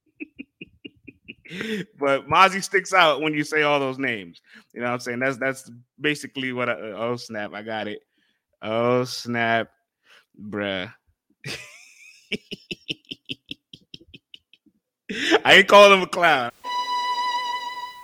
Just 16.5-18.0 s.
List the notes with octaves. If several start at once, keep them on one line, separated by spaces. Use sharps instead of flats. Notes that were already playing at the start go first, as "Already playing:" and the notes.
B5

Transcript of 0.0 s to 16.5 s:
but Mazi sticks out when you say all those names. You know what I'm saying? That's that's basically what I oh snap, I got it. Oh snap, bruh. I ain't calling him a clown.